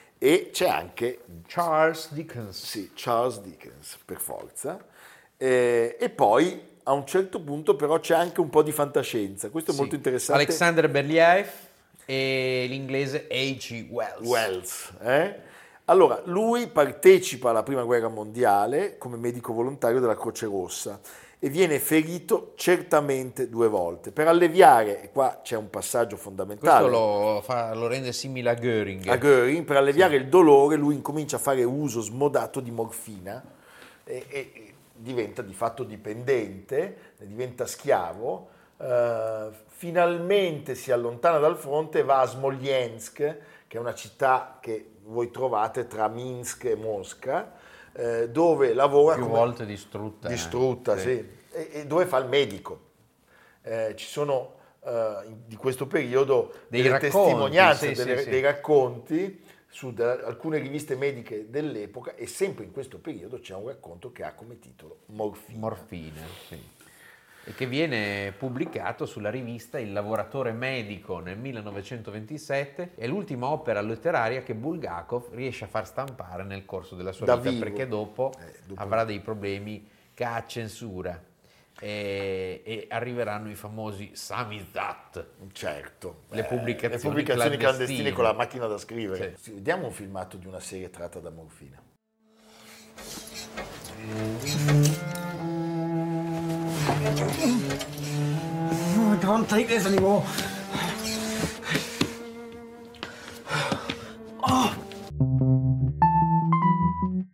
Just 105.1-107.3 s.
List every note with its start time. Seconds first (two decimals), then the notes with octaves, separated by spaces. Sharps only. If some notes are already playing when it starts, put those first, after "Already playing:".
Already playing: D2
105.20 C3
105.41 C3
105.61 D2
105.81 D2
106.02 E3 A5
106.22 E3
106.42 E3
106.52 C6
106.62 F#3 B5
106.82 E2
107.03 F#3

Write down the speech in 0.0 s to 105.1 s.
e c'è anche Charles Dickens. sì, Charles Dickens, per forza. Eh, e poi a un certo punto però c'è anche un po' di fantascienza. Questo è Sì. molto interessante. Alexander Berliev e l'inglese H.G. Wells. Wells. eh? Allora, lui partecipa alla prima guerra mondiale come medico volontario della Croce Rossa e viene ferito certamente due volte. Per alleviare, e qua c'è un passaggio fondamentale, Questo lo, fa- lo rende simile a Göring. a Göring, per alleviare il dolore lui incomincia a fare uso smodato di morfina e, e- e diventa di fatto dipendente, diventa schiavo, eh, finalmente si allontana dal fronte e va a Smolensk, che è una città che voi trovate tra Minsk e Mosca, eh, dove lavora Più come- volte distrutta. distrutta, eh, sì. E, e dove fa il medico. Eh, ci sono eh, di questo periodo Dei delle racconti, testimonianze, sì, delle- sì. dei racconti su da- alcune riviste mediche dell'epoca e sempre in questo periodo c'è un racconto che ha come titolo Morfina. Morfina, sì. E che viene pubblicato sulla rivista Il lavoratore medico nel 1927. È l'ultima opera letteraria che Bulgakov riesce a far stampare nel corso della sua Da vita, vivo. perché dopo, Eh, dopo- avrà dei problemi che ha censura. E, e arriveranno i famosi samizdat. Certo. Le Eh, pubblicazioni le pubblicazioni clandestine clandestine con la macchina da scrivere. Sì. Vediamo un filmato di una serie tratta da morfina. I can't take this anymore. Oh,